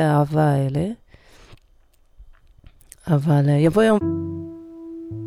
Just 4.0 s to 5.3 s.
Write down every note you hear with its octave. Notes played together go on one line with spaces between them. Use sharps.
F#2 C#3 E3 E4
A2